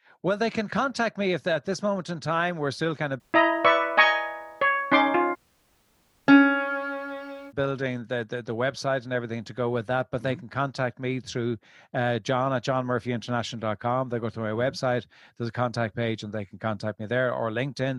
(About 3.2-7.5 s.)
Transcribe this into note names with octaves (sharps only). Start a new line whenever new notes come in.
E4 D#5 A#5
B4 D5 E5 C#6
D#5 G#5 A#5 C#6
C#5
C#4 D#4 C6 D6
F4
C#4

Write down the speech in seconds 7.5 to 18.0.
building the, the, the website and everything to go with that. But they mm-hmm. can contact me through uh, John at johnmurphyinternational.com. They go to my website. There's a contact page, and they can contact me there or LinkedIn.